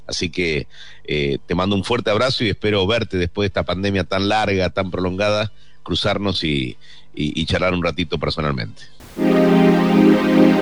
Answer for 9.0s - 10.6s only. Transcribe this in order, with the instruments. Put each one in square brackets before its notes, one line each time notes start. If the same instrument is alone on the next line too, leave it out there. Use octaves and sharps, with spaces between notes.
[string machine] F3 G#3 C4 D#4 G4